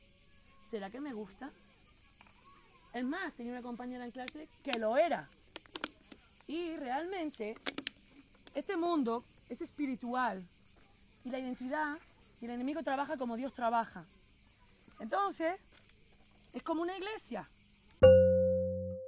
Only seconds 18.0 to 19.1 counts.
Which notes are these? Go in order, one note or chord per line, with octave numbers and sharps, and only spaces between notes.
F#2 C5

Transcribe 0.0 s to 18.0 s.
¿Será que me gusta? Es más, tenía una compañera en clase que lo era. Y realmente, este mundo es espiritual. Y la identidad y el enemigo trabaja como Dios trabaja. Entonces, es como una iglesia.